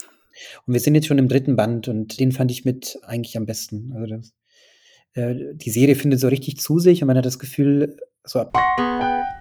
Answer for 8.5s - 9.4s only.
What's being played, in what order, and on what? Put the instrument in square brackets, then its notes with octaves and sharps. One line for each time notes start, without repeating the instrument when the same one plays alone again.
[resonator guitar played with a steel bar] F#5 [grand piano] C6 C#6 A#6
[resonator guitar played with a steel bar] B3 G#4
[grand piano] F#5 G5 F#6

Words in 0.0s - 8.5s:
Und wir sind jetzt schon im dritten Band und den fand ich mit eigentlich am besten. Also das, äh, die Serie findet so richtig zu sich und man hat das Gefühl, so ab